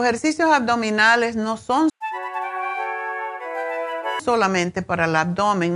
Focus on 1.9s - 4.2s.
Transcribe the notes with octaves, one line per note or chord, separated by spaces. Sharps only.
A5
F#4 C#5 B5
B5
A5
G5
G5
F#4 A4 C#5
E4 B4 F#5
G5
A5
B5
F#4 A4 C#5 B5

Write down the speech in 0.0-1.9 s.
ejercicios abdominales no son